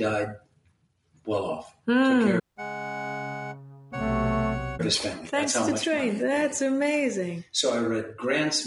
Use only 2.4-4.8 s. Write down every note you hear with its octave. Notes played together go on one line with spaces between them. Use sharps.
C#3 G#3 F#5
B1 C3 A3 C#5 F#5